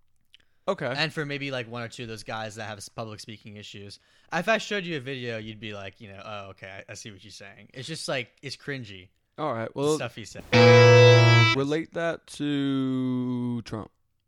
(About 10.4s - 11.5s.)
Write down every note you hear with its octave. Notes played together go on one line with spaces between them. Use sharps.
A#2 E4 B4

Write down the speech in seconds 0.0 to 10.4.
Okay. and for maybe like one or two of those guys that have public speaking issues. If I showed you a video, you'd be like, you know, oh, okay, I, I see what you're saying. It's just like it's cringy. All right. Well, stuff he says.